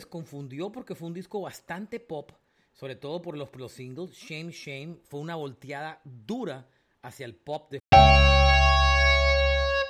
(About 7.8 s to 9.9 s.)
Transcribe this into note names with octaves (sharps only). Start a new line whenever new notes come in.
C#2 C#5 E5 G5